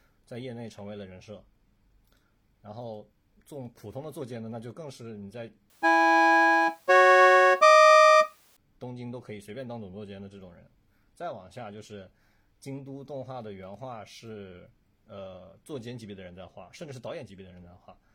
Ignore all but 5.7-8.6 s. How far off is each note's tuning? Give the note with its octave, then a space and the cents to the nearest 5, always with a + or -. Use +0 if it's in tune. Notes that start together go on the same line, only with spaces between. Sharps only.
E4 +0 G#5 -15
F#4 +0 C#5 -10
D#5 +0 D6 +15